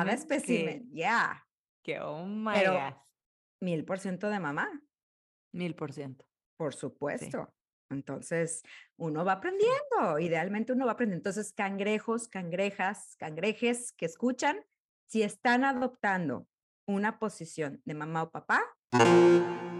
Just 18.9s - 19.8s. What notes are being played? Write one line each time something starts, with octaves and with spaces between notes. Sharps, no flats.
B2
A#2
F3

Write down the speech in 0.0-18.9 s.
Cada espécimen, ya. Que, oh my Pero, Mil por ciento de mamá. Mil por ciento. Por supuesto. Entonces, uno va aprendiendo, idealmente uno va aprendiendo. Entonces, cangrejos, cangrejas, cangrejes que escuchan, si están adoptando una posición de mamá o papá